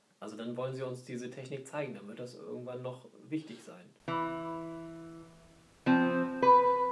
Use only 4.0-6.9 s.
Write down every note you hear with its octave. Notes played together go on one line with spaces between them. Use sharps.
E3
F3 C4
B4